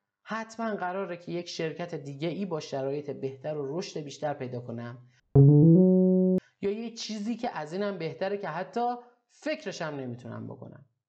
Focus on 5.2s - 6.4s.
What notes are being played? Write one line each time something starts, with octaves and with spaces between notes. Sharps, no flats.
C#3
D3
E3
F#3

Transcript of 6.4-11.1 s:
یا یه چیزی که از اینم بهتره که حتی فکرشم نمی‌تونم بکنم.